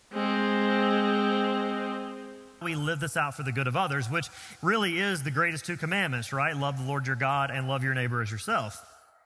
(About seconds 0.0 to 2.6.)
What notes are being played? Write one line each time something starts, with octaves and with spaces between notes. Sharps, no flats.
G#3 C4